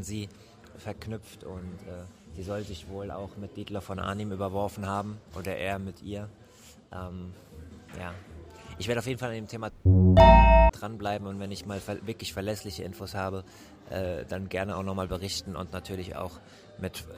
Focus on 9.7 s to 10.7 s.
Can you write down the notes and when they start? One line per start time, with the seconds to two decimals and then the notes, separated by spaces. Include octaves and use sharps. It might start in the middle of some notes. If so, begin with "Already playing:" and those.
9.85 F#2
10.17 A1 E5 G5 A#5